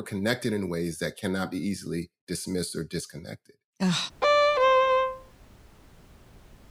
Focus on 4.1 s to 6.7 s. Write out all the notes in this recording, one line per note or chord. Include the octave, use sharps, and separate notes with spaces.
D5
C5